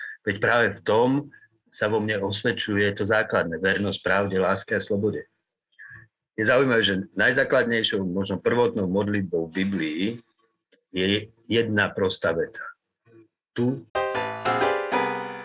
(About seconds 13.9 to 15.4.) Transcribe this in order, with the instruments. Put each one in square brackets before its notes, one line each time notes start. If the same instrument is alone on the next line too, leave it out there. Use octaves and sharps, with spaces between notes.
[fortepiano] G4 C5 D#5
A1 B4 A5
A#1 C4 F#4 G#4 F5 E6
G4 G#4 B4 C5 D5 F5
C2 B3 G#4 A#4 B4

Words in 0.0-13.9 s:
Veď práve v tom sa vo mne osvedčuje to základné, vernosť, pravde, láske a slobode. Je zaujímavé, že najzákladnejšou, možno prvotnou modlitbou v Biblii je jedna prostá veta. Tu